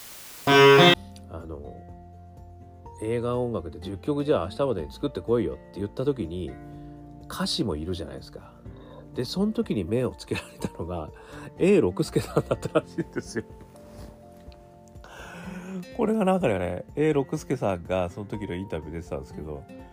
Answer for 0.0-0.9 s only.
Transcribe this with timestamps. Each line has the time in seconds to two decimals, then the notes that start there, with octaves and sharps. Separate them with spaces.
0.47 C#3
0.78 F3